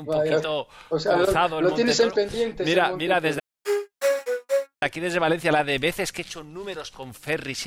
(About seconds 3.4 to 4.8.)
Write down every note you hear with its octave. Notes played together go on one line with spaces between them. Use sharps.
G#4
C#5
B4
C#5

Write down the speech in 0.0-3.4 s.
un poquito cruzado. Lo, tienes en pendiente. Mira, mira, desde